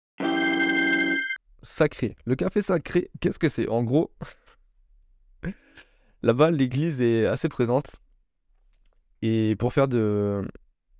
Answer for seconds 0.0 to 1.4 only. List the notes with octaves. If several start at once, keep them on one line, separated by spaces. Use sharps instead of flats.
F#2 E3 G4 G6 C7